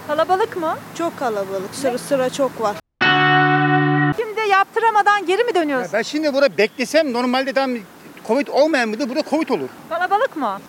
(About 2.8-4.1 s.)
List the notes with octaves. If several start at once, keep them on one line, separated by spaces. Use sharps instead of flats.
D3 F#4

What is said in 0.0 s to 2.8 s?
Kalabalık mı? Çok kalabalık. Sıra sıra çok var.